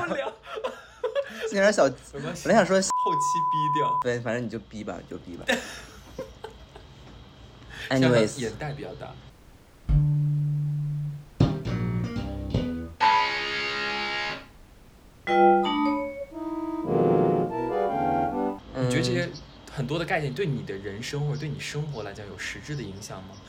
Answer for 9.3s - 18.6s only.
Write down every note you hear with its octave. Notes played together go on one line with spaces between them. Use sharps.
D3
C3 D#3 G3
A#1 G#2 D#3 F#3
A#3
C2 G2
E2 B3
G#3 C#4 A5 B5
G3 F4 B4 D#5 G5 E6
A3 D4 A5 B5 D#6
C#5
D#4 E4
F2 B2 D#3 F#3 G#3 A#3
B2 E4 A#4 A5
G3 F#4 G#4 B4 D5 F5
E2 D3 A3 C#4 F5 G5
G3 B3 D4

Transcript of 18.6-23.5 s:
嗯你觉得这些很多的概念对你的人生或者对你生活来讲有实质的影响吗？